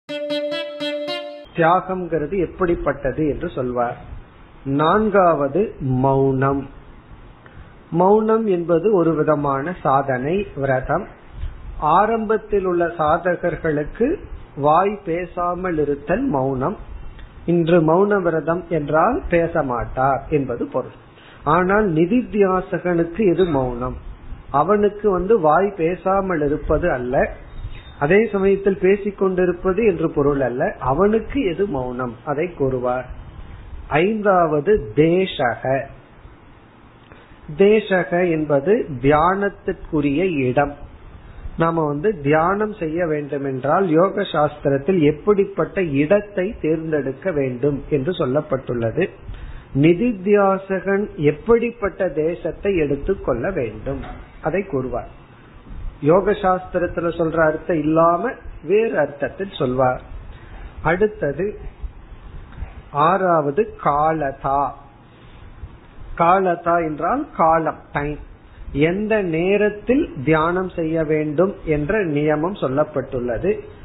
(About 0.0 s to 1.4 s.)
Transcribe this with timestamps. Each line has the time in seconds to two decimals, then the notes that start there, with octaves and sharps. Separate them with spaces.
0.09 D4
0.30 D4
0.52 E4
0.80 D4
1.08 F4